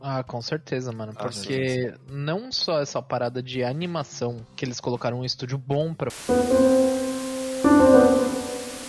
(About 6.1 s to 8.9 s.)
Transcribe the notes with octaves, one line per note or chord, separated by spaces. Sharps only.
B3
C4
D4
C4
B3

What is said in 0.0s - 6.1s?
Ah, com certeza, mano. Ah, Porque não só essa parada de animação, que eles colocaram um estúdio bom pra